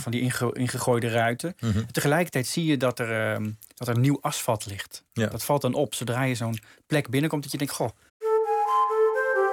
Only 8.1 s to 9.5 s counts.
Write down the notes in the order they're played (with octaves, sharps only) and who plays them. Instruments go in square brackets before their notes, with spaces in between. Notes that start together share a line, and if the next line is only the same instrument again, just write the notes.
[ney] A4
G#5
C6
A4
C5
G4